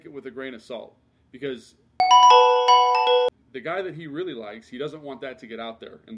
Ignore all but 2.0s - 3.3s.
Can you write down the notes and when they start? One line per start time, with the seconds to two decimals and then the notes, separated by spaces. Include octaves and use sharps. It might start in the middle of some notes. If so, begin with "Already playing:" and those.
Already playing: F#5
2.11 B5
2.23 B5
2.30 B4 A5
2.68 F#5 B5
2.95 A5
3.07 B4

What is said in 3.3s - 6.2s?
the guy that he really likes, he doesn't want that to get out there in